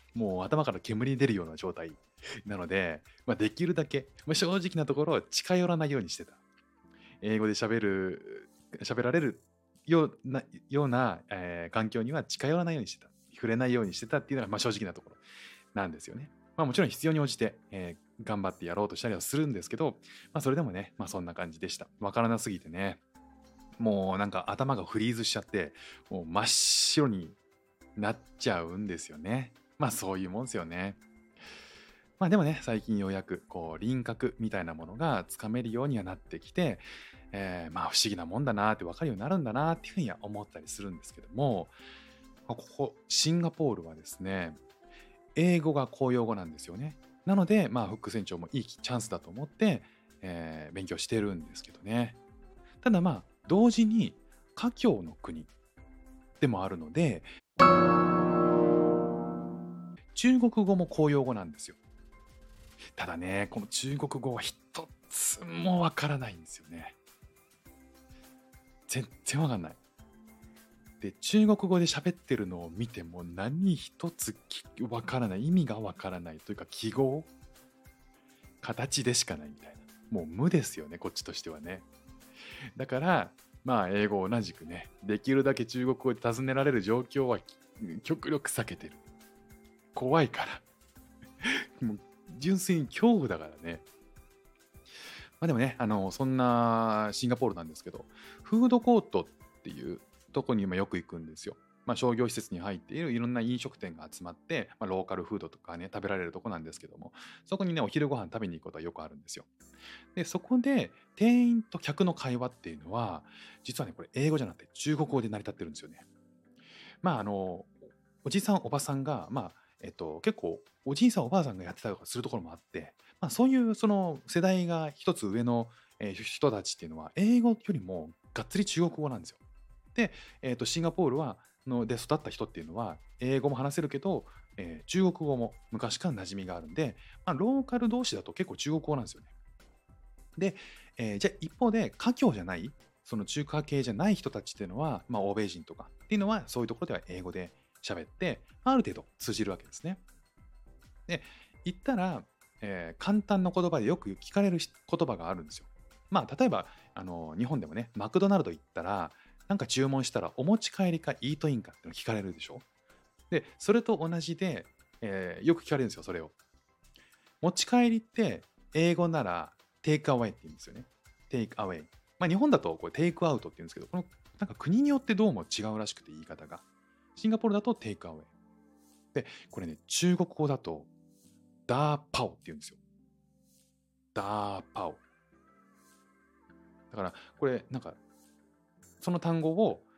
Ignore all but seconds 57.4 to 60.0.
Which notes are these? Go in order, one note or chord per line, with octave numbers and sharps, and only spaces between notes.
G1 A#2 D#3 F3 F4 C#5 E6